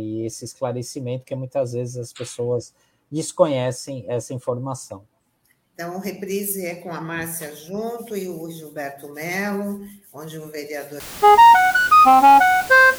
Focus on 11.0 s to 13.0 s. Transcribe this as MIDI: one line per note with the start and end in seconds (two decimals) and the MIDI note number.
11.23 11.34 68
11.38 11.52 82
11.55 11.70 78
11.75 11.87 90
11.92 12.04 87
12.06 12.19 60
12.22 12.38 61
12.40 12.60 78
12.70 12.90 72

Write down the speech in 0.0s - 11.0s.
E esse esclarecimento que muitas vezes as pessoas desconhecem essa informação. Então, o reprise é com a Márcia Junto e o Gilberto Melo, onde o vereador